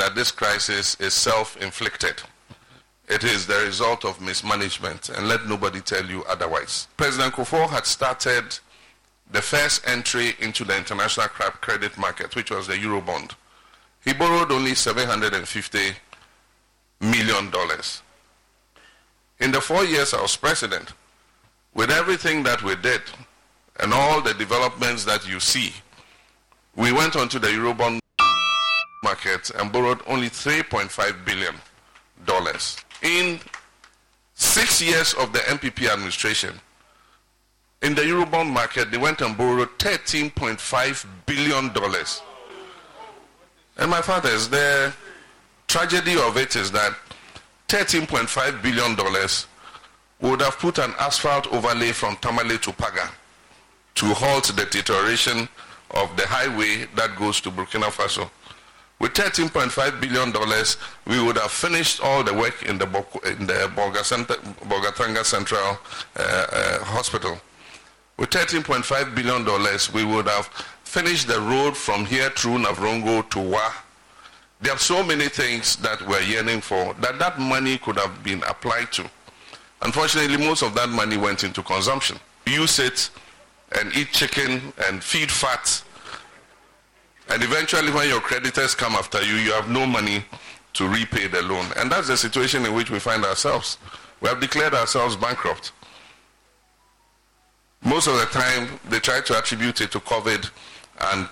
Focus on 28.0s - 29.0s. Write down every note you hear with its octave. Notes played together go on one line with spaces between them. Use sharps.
E5 D6